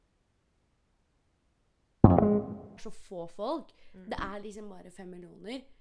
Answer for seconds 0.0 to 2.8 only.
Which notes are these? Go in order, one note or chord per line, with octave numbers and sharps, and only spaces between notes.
G#2
F2
G2
G#3